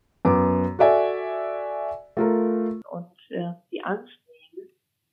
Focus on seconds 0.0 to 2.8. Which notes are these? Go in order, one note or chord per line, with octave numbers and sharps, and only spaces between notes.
F#2 B3 D6
F#4 A4 D5 E5 G#5
A3 F4 A#4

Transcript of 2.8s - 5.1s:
und äh, die Angst nehmen.